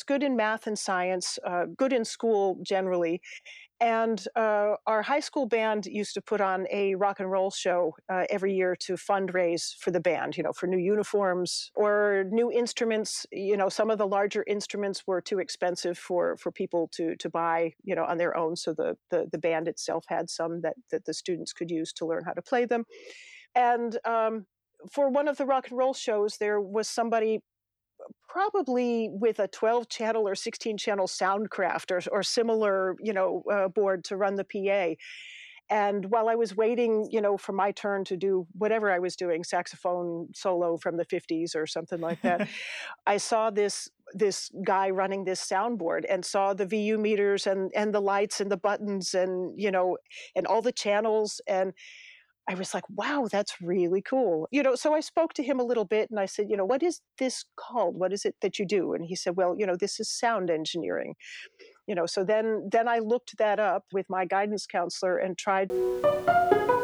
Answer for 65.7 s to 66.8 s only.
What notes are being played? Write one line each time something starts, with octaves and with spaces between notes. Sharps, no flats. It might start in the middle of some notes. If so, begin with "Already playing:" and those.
Already playing: F#3 B3
D5
F5
G#4
B4